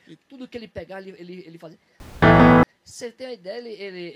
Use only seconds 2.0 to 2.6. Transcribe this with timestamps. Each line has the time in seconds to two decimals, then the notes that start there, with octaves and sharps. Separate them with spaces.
2.22 B1 A2 E3 A3
2.39 B3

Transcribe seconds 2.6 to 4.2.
Você tem uma ideia, ele, ele,